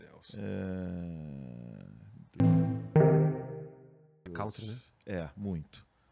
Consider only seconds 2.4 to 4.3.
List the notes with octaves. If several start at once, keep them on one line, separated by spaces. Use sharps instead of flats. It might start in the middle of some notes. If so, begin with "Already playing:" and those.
Already playing: A2 E3 C4
C3 D#3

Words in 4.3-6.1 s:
é country, né? É, muito.